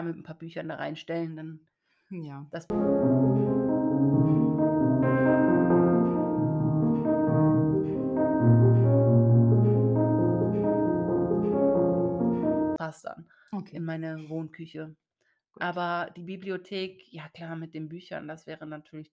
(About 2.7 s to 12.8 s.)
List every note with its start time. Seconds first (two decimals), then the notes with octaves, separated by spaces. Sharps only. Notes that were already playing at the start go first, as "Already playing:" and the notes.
Already playing: F3 G#3
2.79 C#4
3.02 C3
3.23 G#3
3.46 C4
3.69 D#4
3.90 C#3
4.13 D#3
4.36 A#3
4.58 D#4
4.80 C3
5.03 C4
5.25 D#4
5.48 F3
5.70 F3
5.92 A#3
6.15 D#4
6.37 D#3
6.60 D#3
6.82 A#3
7.05 D#4
7.27 D#3
7.49 D#3
7.72 G3
7.95 C4
8.16 D#4
8.40 A#2
8.61 G3
8.84 C#4
9.06 A#2
9.29 A#2
9.52 G#3
9.74 C4
9.96 D#4
10.19 F3
10.41 G#3
10.64 D#4
10.85 F3
11.08 F3
11.30 G#3
11.53 C#4
11.75 F3
11.98 F3
12.20 A#3
12.43 D#4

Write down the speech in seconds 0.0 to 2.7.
mit ein paar Büchern da reinstellen, dann Ja, das